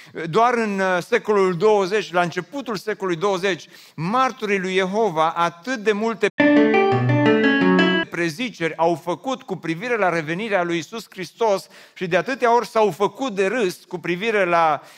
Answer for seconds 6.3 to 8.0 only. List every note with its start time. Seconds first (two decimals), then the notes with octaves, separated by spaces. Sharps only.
6.40 D4
6.56 A3
6.74 G4
6.92 B2
7.09 D4
7.26 A3
7.44 C#4
7.61 F#3
7.79 E4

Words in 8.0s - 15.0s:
preziceri au făcut cu privire la revenirea lui Isus Hristos și de atâtea ori s-au făcut de râs cu privire la